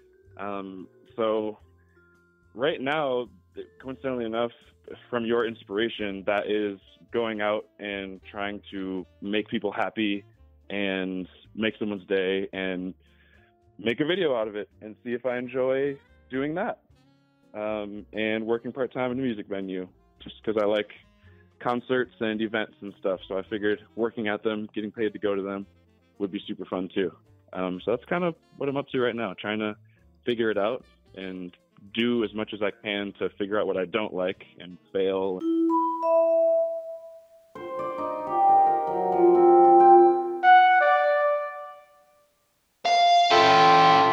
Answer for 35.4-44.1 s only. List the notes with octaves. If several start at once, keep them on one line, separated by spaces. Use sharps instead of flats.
E4
B5
E5
C5
D5
D#4
G4
A#4
A#4
F#3
F3
C4
F4
G5
F#5
D5
F5
C#4 F4 A4 E5 G5